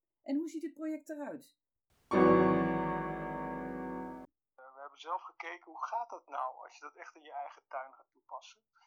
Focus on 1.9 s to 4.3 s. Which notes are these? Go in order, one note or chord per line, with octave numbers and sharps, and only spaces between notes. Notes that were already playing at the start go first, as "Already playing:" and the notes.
G#1 E3 F#3 D5 C#6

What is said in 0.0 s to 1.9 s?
En hoe ziet dit project eruit?